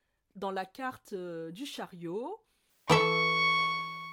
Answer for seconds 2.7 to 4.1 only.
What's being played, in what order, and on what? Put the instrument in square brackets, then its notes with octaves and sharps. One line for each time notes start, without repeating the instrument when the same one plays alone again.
[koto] E3 A4 E5 [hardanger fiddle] C#6